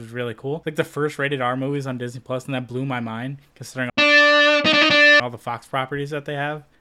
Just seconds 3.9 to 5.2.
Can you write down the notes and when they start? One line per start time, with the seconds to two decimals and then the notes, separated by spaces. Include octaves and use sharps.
3.98 D4
4.66 D#4
4.73 D4
4.81 D#4
4.90 D4